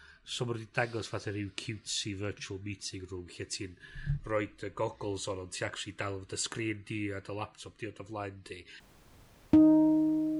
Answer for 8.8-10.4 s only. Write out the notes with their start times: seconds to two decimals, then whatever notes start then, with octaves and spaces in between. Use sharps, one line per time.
9.53 D#4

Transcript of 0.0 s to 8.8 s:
So mae'n wedi dangos fatha rhyw cutesy virtual meeting room lle ti'n rhoi dy goggles on ond ti'n actually dal dy sgrin di a dy laptop di o dy flaen di